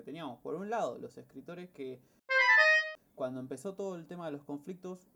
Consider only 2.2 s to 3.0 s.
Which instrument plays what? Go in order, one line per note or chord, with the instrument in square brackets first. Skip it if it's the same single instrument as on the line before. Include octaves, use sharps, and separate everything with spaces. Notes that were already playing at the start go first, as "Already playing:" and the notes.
[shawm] C5
B5
A5
D#5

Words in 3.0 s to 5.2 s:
cuando empezó todo el tema de los conflictos